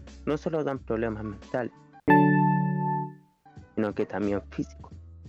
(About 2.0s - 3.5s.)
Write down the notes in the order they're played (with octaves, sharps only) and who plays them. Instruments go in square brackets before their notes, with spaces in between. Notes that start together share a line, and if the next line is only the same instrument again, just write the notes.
[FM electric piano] D3 F#3 A5